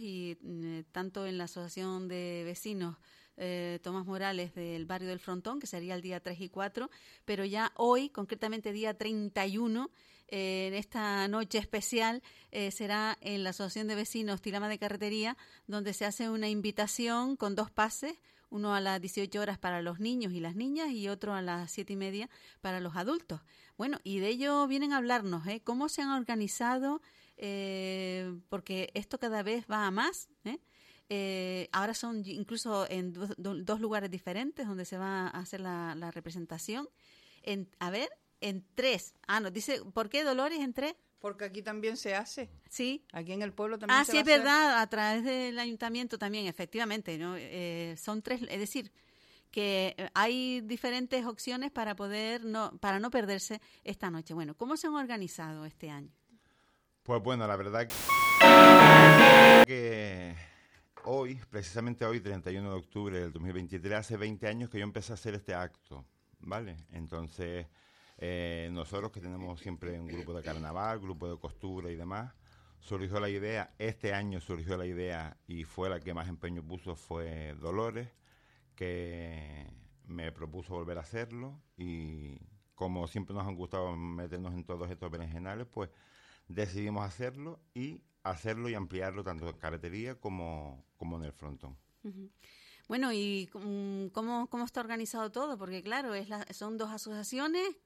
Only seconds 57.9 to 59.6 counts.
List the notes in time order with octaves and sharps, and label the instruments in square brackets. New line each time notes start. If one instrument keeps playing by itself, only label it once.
[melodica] C#6
[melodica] F#3 E6 [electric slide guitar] A#3 D4 E5
[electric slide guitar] D#3 F#3 A3 [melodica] C#5 C#6
[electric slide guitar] A#3 C5 G#5